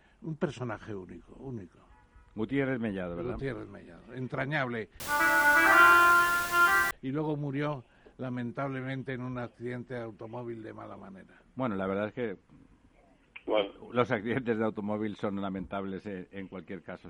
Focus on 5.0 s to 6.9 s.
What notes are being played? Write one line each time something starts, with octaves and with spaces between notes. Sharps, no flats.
D4
E4
D4
D4
E4
G4
F4
F4
G4